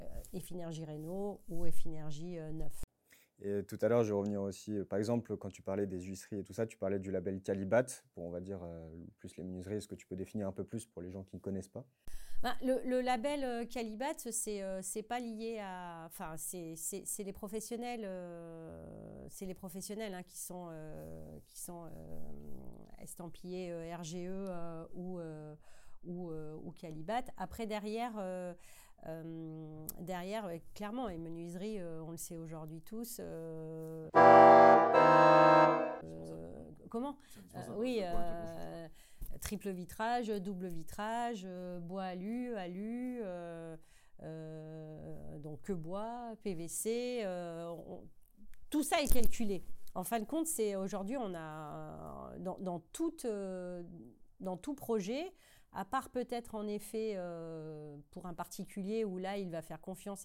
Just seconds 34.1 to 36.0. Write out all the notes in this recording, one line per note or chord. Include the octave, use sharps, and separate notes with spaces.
A#2 E3 A#3 E4 G4
D#3 B3 D#4 E4 C5 E6